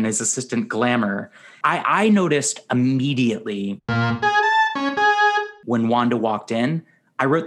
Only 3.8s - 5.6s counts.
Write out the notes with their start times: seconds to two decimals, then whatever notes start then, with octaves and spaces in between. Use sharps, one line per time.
3.89 A#2
4.22 G#4
4.43 A5
4.75 C#4
4.97 G#4